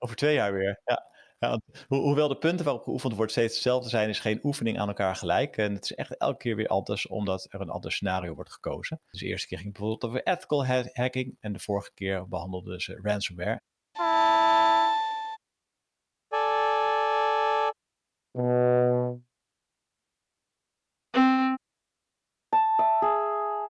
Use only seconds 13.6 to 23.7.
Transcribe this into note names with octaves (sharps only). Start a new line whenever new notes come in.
E4 A5
A4 D5 G#5
B2
C4
A5
E5
G#4